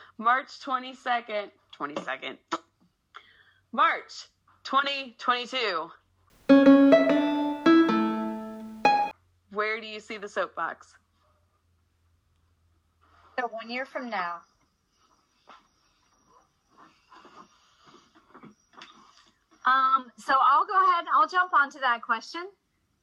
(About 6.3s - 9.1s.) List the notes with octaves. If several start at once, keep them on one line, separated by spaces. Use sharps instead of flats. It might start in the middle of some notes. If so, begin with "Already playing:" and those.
C#4
C#4
E5
D4
E4
A3
G#5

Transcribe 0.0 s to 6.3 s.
March 22nd, 22nd. March 2022.